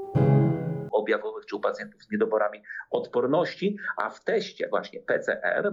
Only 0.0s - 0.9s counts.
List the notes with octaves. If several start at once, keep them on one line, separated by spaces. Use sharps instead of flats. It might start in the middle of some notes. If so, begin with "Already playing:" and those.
Already playing: G4
C#3 E3 G#3 C#4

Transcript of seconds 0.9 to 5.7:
objawowych czy u pacjentów z niedoborami odporności, a w teście właśnie PCR